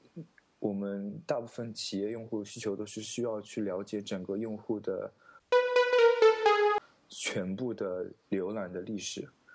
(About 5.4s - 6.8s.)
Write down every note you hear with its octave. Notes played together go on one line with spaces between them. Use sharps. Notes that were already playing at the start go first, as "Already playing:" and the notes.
B4
B4
B4
A#4
A4
G#4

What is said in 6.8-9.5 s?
全部的浏览的历史，